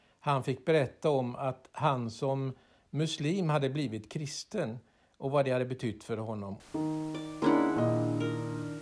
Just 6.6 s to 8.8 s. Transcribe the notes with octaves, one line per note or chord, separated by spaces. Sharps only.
D#3
D5
D#3 G#3 A#3 C#4 D4 E4 F#5
A#2 D#5
A#4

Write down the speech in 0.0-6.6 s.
han fick berätta om att han som muslim hade blivit kristen och vad det hade betytt för honom.